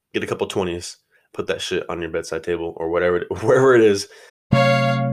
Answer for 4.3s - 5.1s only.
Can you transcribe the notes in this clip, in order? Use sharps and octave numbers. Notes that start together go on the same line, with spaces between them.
C3 F#3 A3 C#5 F5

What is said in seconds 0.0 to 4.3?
get a couple twenties, put that shit on your bedside table or whatever wherever it is